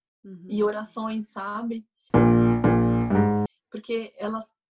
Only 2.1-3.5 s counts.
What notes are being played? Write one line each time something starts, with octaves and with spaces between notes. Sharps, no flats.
A#1 A#2
A#1 A#2
G2
G#2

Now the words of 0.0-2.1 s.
uhum. e orações, sabe?